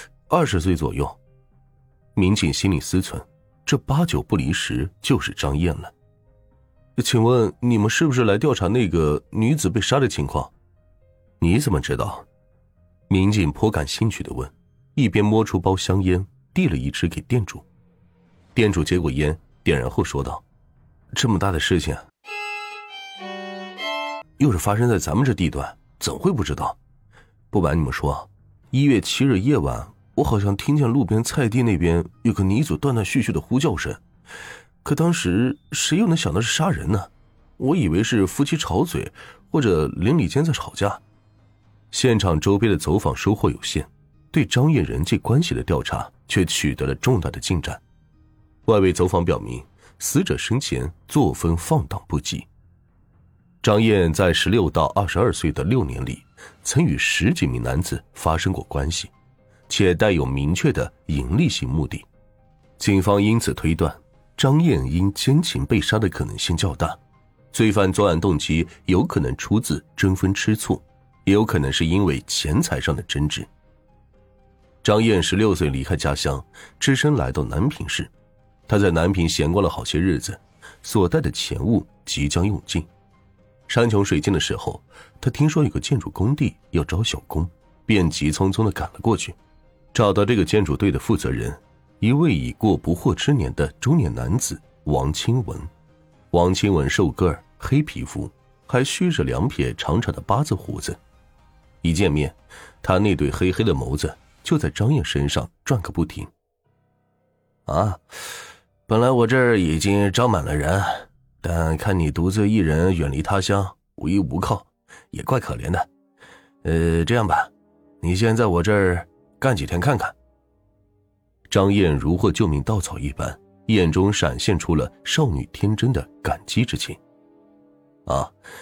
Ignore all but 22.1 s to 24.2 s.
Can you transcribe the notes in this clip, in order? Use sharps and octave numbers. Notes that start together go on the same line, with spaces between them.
G#4 E6
G5
G3 F#4
D4 E5 C6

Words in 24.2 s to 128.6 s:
又是发生在咱们这地段。”怎会不知道？不瞒你们说，一月七日夜晚，我好像听见路边菜地那边有个女子断断续续的呼叫声。可当时谁又能想到是杀人呢？我以为是夫妻吵嘴，或者邻里间在吵架。现场周边的走访收获有限，对张燕人际关系的调查却取得了重大的进展。外围走访表明，死者生前作风放荡不羁。张燕在十六到二十二岁的六年里，曾与十几名男子发生过关系，且带有明确的盈利性目的。警方因此推断，张燕因奸情被杀的可能性较大。罪犯作案动机有可能出自争风吃醋，也有可能是因为钱财上的争执。张燕十六岁离开家乡，只身来到南平市。他在南平闲逛了好些日子，所带的钱物即将用尽。山穷水尽的时候，他听说有个建筑工地要招小工，便急匆匆的赶了过去。找到这个建筑队的负责人，一位已过不惑之年的中年男子王清文。王清文瘦个儿，黑皮肤，还蓄着两撇长长的八字胡子。一见面，他那对黑黑的眸子就在张燕身上转个不停。啊，本来我这儿已经招满了人。但看你独自一人远离他乡，无依无靠，也怪可怜的。呃，这样吧，你先在我这儿干几天看看。张燕如获救命稻草一般，眼中闪现出了少女天真的感激之情。啊，